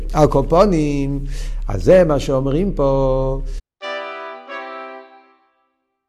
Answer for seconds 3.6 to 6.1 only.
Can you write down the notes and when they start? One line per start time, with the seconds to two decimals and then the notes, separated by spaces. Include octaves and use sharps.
3.81 B3 E4 G4 D5
4.48 C4 E4 G4 C#5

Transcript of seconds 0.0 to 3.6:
על קופונים, אז זה מה שאומרים פה,